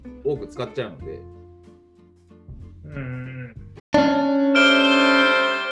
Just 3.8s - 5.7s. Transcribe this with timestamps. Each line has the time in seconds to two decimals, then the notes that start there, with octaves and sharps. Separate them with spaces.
3.94 C#4 D4
4.55 G3 A3 C5 F6 D7 G7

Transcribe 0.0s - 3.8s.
多く使っちゃうので。うん。